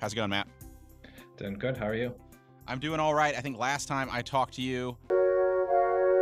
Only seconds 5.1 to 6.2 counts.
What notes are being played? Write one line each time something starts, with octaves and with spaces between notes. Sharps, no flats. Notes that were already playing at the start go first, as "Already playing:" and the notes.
Already playing: F#4 A#4 C#5
F#4 A#4 C#5 F5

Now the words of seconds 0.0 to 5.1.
How's it going, Matt? Doing good. How are you? I'm doing all right. I think last time I talked to you